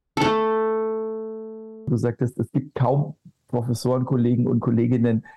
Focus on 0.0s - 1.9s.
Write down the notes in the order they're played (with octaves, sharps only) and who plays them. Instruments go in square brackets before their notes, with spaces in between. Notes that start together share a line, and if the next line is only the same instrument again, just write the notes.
[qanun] A3 A4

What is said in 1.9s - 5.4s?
du sagtest, es gibt kaum Professoren, Kollegen und Kolleginnen,